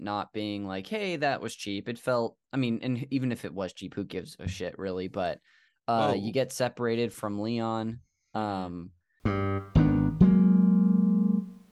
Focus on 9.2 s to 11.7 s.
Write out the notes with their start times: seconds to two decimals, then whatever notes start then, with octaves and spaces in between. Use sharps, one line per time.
9.25 G2
9.75 G#1 D#3 B3 D4
10.20 F#3 G#3 A#3